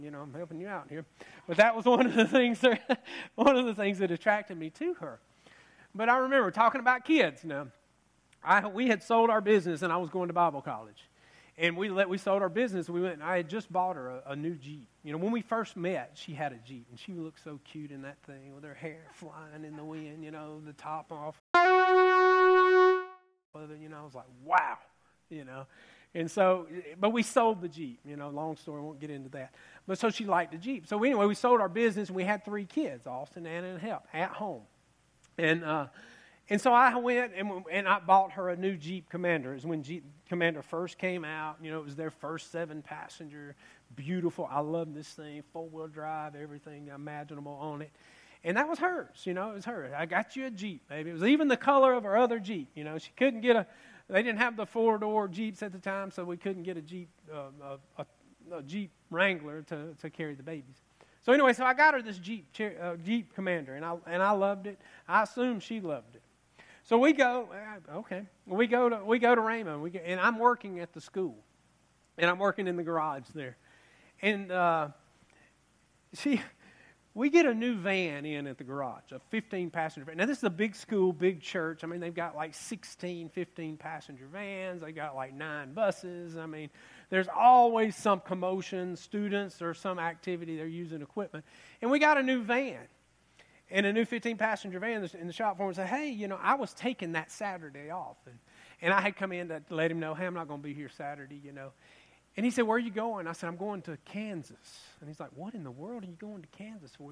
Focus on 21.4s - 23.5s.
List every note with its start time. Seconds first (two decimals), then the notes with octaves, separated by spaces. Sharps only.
21.54 F4
21.65 F#4